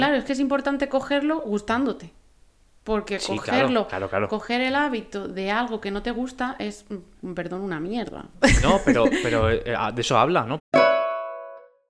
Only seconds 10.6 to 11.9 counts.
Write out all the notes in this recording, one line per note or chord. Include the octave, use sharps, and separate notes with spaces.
B4 C#5 E5